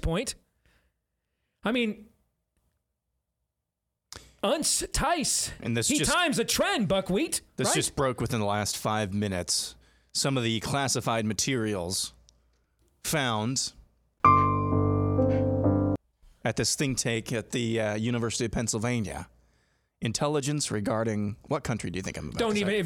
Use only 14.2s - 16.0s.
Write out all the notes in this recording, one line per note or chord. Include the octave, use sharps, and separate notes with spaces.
G1 C6 D6
G1
C4
G2